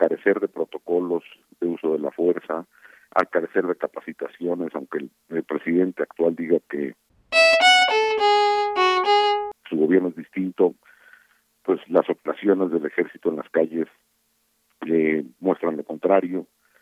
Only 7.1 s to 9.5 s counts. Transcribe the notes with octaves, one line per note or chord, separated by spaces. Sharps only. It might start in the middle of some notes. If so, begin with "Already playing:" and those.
E5
F#5
A4
G#4
F#4
G#4